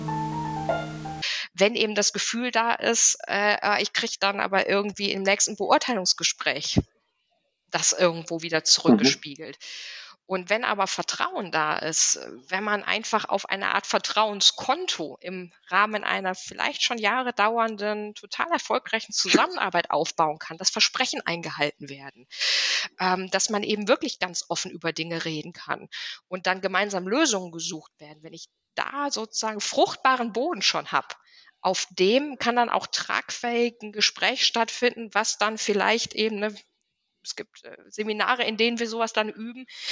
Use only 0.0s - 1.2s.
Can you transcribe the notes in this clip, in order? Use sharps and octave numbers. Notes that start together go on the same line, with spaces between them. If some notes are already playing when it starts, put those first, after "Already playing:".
Already playing: D#3 A3 D#4
A5
A#5
A5
G5
F5
G5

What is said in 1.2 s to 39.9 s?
Wenn eben das Gefühl da ist, äh, ah, ich kriege dann aber irgendwie im nächsten Beurteilungsgespräch das irgendwo wieder mhm. zurückgespiegelt. Mhm. Und wenn aber Vertrauen da ist, wenn man einfach auf eine Art Vertrauenskonto im Rahmen einer vielleicht schon Jahre dauernden, total erfolgreichen Zusammenarbeit aufbauen kann, dass Versprechen eingehalten werden, ähm, dass man eben wirklich ganz offen über Dinge reden kann und dann gemeinsam Lösungen gesucht werden. Wenn ich da sozusagen fruchtbaren Boden schon habe, auf dem kann dann auch tragfähig ein Gespräch stattfinden, was dann vielleicht eben eine es gibt äh, Seminare, in denen wir sowas dann üben.